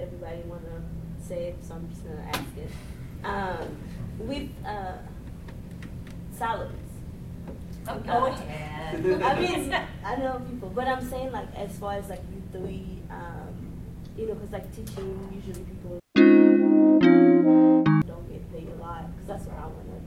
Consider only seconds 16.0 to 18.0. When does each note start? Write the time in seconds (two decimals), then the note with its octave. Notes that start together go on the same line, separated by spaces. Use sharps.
16.16 G#3 C4 C#4 D#4 F4
16.58 C4 D#4
17.00 F3 C4 C#4 D#4 F4
17.43 C4 D#4
17.86 D#3 G#3 D#4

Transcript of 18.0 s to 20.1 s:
don't get paid a lot because that's what I want